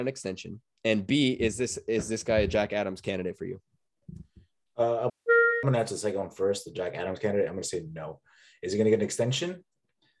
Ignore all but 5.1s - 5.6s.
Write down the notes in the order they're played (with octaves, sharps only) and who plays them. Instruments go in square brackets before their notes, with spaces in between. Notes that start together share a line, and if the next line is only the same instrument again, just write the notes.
[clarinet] A#4